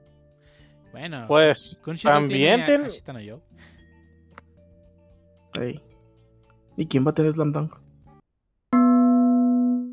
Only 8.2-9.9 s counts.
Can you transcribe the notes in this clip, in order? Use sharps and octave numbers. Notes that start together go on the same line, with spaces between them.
B3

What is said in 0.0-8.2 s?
Bueno. Pues también tiene Yo. ¿Y quién va a tener Slam Dunk?